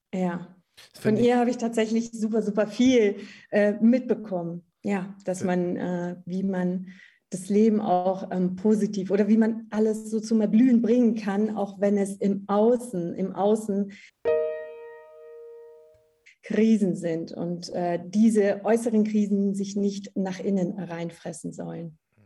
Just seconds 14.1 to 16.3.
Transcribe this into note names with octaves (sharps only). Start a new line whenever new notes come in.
A#4 D#5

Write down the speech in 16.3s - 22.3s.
Krisen sind und äh, diese äußeren Krisen sich nicht nach innen reinfressen sollen.